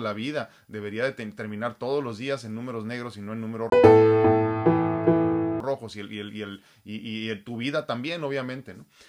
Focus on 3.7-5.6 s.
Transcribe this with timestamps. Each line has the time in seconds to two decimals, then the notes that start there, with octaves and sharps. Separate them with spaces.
3.72 B4
3.83 A2 A4
4.24 A2
4.66 E3
5.07 E3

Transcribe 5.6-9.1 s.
rojos, y, el, y, el, y, el, y tu vida también, obviamente, ¿no?